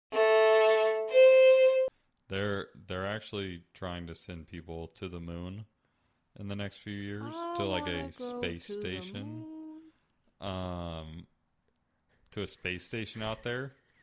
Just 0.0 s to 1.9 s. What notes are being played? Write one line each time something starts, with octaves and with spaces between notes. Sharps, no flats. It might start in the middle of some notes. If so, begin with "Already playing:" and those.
A3
C5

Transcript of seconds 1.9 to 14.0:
They're they're actually trying to send people to the moon in the next few years to like a space station. Um to a space station out there.